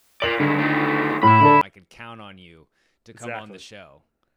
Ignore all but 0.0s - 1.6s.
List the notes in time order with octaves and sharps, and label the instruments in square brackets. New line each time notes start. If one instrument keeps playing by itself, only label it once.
[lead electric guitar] A#4 D5 [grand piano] F#7
[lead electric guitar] G2 G#3 [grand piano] D3
[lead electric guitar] D#3 A3
[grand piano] A2 [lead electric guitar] E5 B5
[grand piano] D3 D4 A4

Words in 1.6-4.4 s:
I could count on you to come on the show.